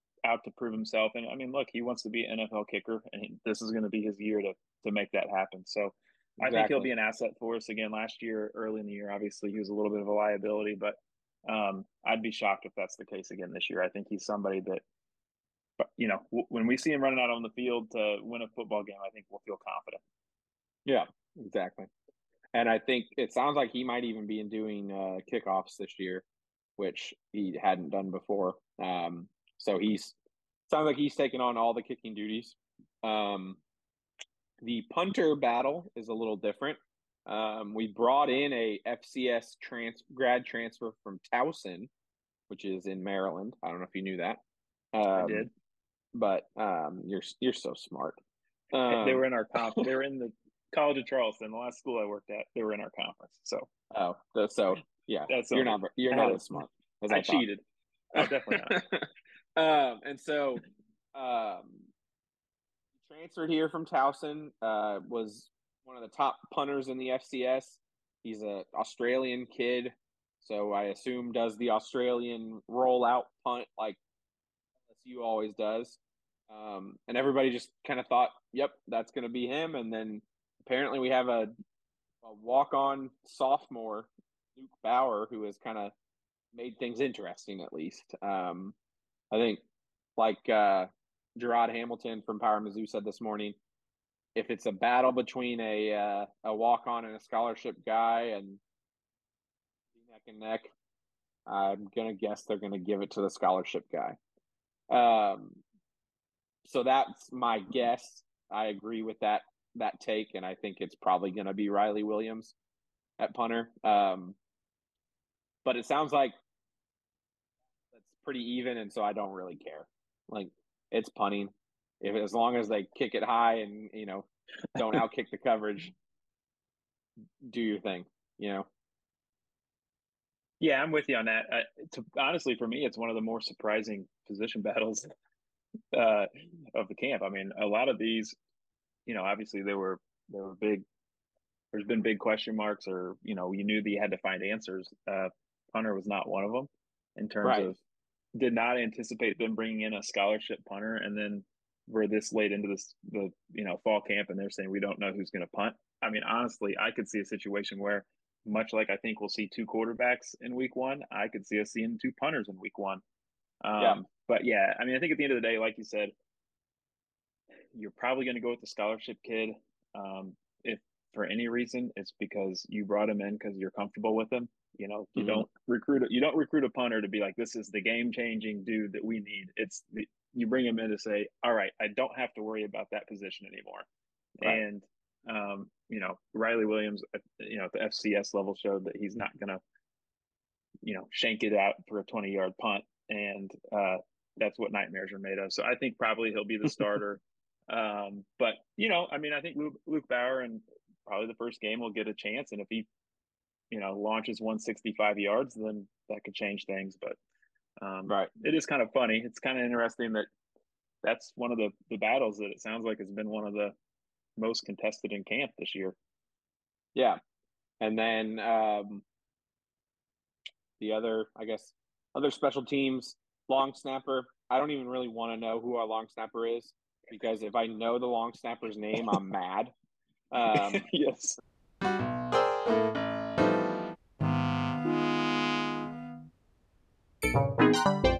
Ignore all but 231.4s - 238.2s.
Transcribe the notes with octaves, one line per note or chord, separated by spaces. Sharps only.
G3 F#4
B1
G#4 A#4 C5 D5 G5 E6
A2 A3 A#3
A1
E3 F3 G3 A3 B3 D#4
G#2 C3 D#3 B3 F5
G#3 D#4 F4
B1 A4 C#7 D7
G2 A#2 C#3
A#2 E3 B3 C4 D#4 G#4
G5 A#5 C6 F#6
D3 G3 B5
A1 F2 C5 D5 G5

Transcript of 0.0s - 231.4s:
out to prove himself. And I mean, look, he wants to be an NFL kicker, and he, this is going to be his year to to make that happen. So exactly. I think he'll be an asset for us again. Last year, early in the year, obviously he was a little bit of a liability, but um, I'd be shocked if that's the case again this year. I think he's somebody that, you know, w- when we see him running out on the field to win a football game, I think we'll feel confident. Yeah, exactly. And I think it sounds like he might even be doing uh, kickoffs this year, which he hadn't done before. Um, so he's sounds like he's taking on all the kicking duties. Um, the punter battle is a little different. Um, we brought in a FCS trans grad transfer from Towson, which is in Maryland. I don't know if you knew that. Um, I did. but um, you're you're so smart. Um, they were in our comp. They were in the College of Charleston, the last school I worked at. They were in our conference. So oh, so yeah, that's you're not you're not as smart as I, I cheated. Oh, definitely not. um, and so um, transferred here from Towson. Uh, was one of the top punters in the FCS. He's a Australian kid, so I assume does the Australian rollout punt like LSU always does. Um, and everybody just kind of thought, "Yep, that's going to be him." And then apparently we have a, a walk-on sophomore, Luke Bauer, who has kind of made things interesting. At least, um, I think, like uh, Gerard Hamilton from Power Mizzou said this morning, if it's a battle between a uh, a walk on and a scholarship guy and neck and neck, I'm gonna guess they're gonna give it to the scholarship guy. Um, so that's my guess. I agree with that that take, and I think it's probably gonna be Riley Williams at punter. Um, but it sounds like that's pretty even, and so I don't really care. Like it's punting. If as long as they kick it high and you know don't outkick the coverage, do your thing. You know. Yeah, I'm with you on that. Uh, to, honestly, for me, it's one of the more surprising position battles uh, of the camp. I mean, a lot of these, you know, obviously they were they were big. There's been big question marks, or you know, you knew that you had to find answers. Uh, punter was not one of them in terms right. of did not anticipate them bringing in a scholarship punter, and then we're this late into this the you know fall camp, and they're saying we don't know who's going to punt. I mean, honestly, I could see a situation where, much like I think we'll see two quarterbacks in week one, I could see us seeing two punters in week one. Um, yeah. But yeah, I mean, I think at the end of the day, like you said, you're probably going to go with the scholarship kid. Um, if for any reason, it's because you brought him in because you're comfortable with him. You know, you mm-hmm. don't recruit you don't recruit a punter to be like this is the game changing dude that we need. It's the, you bring him in to say, all right, I don't have to worry about that position anymore. Right. And um, you know, Riley Williams, uh, you know, at the FCS level showed that he's not going to, you know, shank it out for a 20 yard punt. And uh, that's what nightmares are made of. So I think probably he'll be the starter. um, but, you know, I mean, I think Luke, Luke Bauer and probably the first game will get a chance. And if he you know, launches 165 yards, then that could change things. But um, right, it is kind of funny. It's kind of interesting that that's one of the the battles that it sounds like has been one of the most contested in camp this year. Yeah, and then um, the other, I guess, other special teams long snapper. I don't even really want to know who our long snapper is because if I know the long snapper's name, I'm mad. Um, yes.